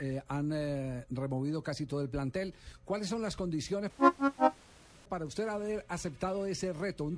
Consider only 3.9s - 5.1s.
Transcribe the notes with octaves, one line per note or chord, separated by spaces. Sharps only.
C#4 F4
C#4
C4 D#4